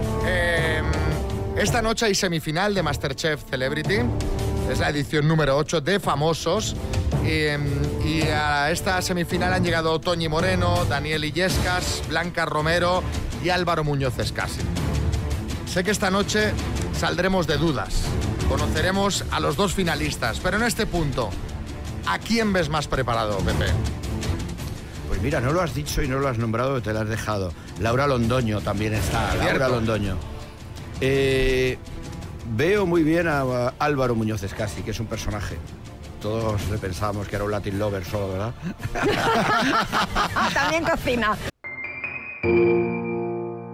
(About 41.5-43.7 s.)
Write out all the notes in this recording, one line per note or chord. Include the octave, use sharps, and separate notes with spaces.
C7
D7
D#7
A#2 F3 A#3 D7
D7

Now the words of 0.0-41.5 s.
eh, esta noche hay semifinal de Masterchef Celebrity. Es la edición número 8 de Famosos. Eh, y a esta semifinal han llegado Toñi Moreno, Daniel Illescas, Blanca Romero y Álvaro Muñoz Escasi. Sé que esta noche saldremos de dudas. Conoceremos a los dos finalistas, pero en este punto, ¿a quién ves más preparado, Pepe? Pues mira, no lo has dicho y no lo has nombrado, te lo has dejado. Laura Londoño también está. Cierto. Laura Londoño. Eh, veo muy bien a, a Álvaro Muñoz Escasi, que es un personaje. Todos le pensábamos que era un Latin lover solo, ¿verdad? También cocina.